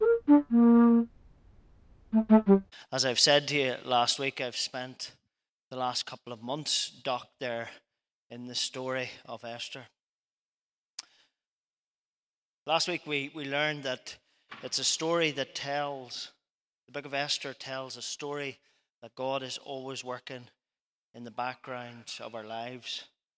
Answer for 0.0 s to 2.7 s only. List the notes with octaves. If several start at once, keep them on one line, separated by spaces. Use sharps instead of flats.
A4
A#4
D4
A#3
A3
A3
G3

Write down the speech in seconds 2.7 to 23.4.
as I've said to you last week, I've spent the last couple of months docked there in the story of Esther. Last week we, we learned that it's a story that tells, the book of Esther tells a story that God is always working in the background of our lives.